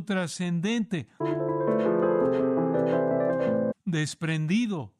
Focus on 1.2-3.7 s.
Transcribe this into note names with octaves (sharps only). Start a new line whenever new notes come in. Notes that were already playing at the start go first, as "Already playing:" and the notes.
Already playing: D3 E4 F4 A4
E4
A4 C5
E4
C5
A3 B4 D5
F3 G#4 B4
G#4 A4 C5
C3
C3
E3
C3 B4 D5
E3 C5 E5
C3 E5
D5
E3 C5
B4 D5
A2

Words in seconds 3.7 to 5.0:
desprendido